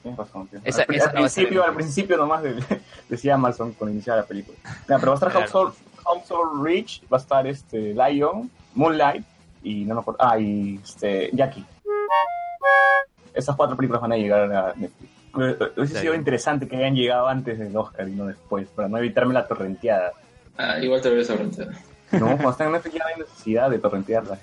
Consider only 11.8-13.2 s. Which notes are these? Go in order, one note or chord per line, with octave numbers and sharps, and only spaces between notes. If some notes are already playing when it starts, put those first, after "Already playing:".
G#4
D5 G5 A#5 C#6
F5
C#5 G5 C#6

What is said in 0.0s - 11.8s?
Tienes razón. Esa- al, esa no principio, al principio nomás de- decía Amazon cuando iniciaba la película. Pero va a estar Claro. Household Reach, va a estar este, Lion, Moonlight y no me acuerdo. Ah, y este, Jackie.